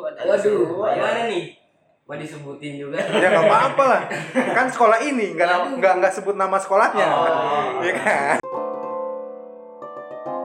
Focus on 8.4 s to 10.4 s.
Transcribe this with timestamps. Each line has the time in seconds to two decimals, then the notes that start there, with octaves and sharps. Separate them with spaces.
8.43 C5
8.52 F#3 A3 D4 B4
8.73 B4
8.83 C5
8.90 B4
9.82 D5
9.96 D5
10.11 D#5
10.26 G#3 C4 F4 D#5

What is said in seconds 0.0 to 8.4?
ada waduh seru. gimana nih mau disebutin juga ya nggak apa-apa lah kan sekolah ini nggak nggak nggak sebut nama sekolahnya Oh. iya kan